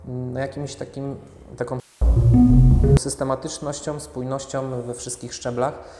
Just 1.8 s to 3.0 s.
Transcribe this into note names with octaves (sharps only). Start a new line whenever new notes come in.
A#1
A#2
B3
F1
C#2
C#3